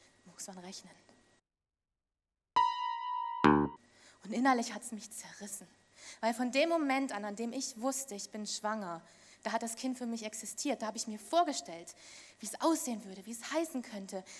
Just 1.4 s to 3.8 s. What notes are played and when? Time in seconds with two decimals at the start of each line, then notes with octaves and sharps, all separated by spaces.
2.56 A#5 B5
3.44 D2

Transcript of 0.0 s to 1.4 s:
muss man rechnen.